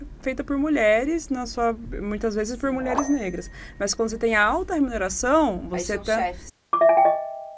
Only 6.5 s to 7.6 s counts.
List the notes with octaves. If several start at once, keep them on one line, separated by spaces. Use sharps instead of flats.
D6
E5
G#5
G5
D#5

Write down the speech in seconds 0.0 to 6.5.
feita por mulheres, na sua, muitas vezes por mulheres negras. Mas quando você tem a alta remuneração, você são, tá, chefes.